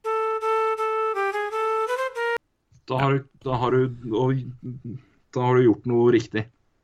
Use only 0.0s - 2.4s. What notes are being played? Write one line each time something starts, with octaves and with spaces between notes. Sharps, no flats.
A4
A4
A4
G4
G#4
A4
B4
C5
A#4